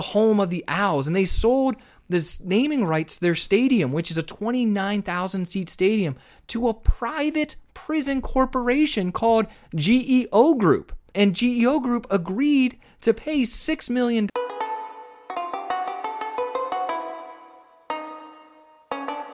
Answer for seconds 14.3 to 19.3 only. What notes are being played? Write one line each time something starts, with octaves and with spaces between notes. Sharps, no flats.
B4
G#4
A4
F#4
F4
G4
F#4
G4
A4
A4
B4
C5
F#4
E4
D#4
C#4
D4